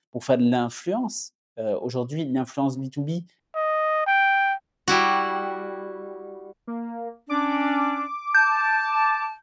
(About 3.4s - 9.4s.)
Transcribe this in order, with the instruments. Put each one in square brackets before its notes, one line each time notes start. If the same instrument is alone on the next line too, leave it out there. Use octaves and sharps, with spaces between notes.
[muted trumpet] D#5
G5
[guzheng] G3 E4 F#4
[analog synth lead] A#3
[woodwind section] C#4 D4 [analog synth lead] D6
[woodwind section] A5 [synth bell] G6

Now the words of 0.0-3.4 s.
Pour faire de l'influence, aujourd'hui, l'influence B2B,